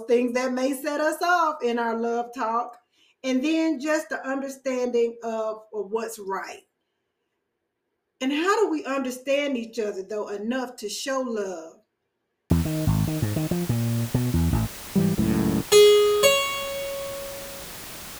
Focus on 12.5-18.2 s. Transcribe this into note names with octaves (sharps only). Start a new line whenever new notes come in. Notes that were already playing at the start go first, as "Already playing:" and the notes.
E2
D#3
G#1
D#3
G#2
D#3
F3
A#2
B2
E2
A1
G#2 E3 G3
F#1 C#2 F#2 A2
G#4
C#5